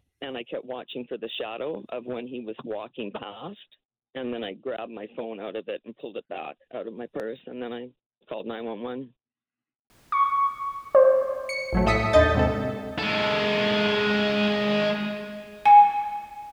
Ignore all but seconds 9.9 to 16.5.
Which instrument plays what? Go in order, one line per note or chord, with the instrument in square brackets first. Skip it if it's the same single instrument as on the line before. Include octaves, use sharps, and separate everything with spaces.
[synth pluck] C#6
C5
[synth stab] C#7
A#1 F#3 A3
A2 A4 E5 D#6 B6 C#7
D#2 D3 A4 D#5 G6 A6
G#2 C3 A4
[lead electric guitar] G#3 A4
[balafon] G#5